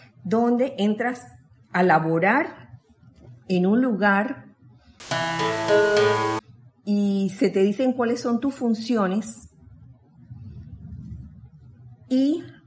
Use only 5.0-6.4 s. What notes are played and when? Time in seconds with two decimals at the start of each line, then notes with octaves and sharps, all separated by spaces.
5.11 E3
5.39 A2
5.68 G#3
5.97 A2